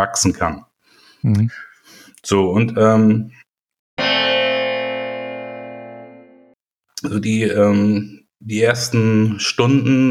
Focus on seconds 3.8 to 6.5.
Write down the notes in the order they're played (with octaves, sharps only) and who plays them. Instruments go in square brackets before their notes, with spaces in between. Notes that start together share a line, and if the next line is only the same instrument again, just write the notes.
[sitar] A#2 A3 C4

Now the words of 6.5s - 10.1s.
also die ähm, die ersten Stunden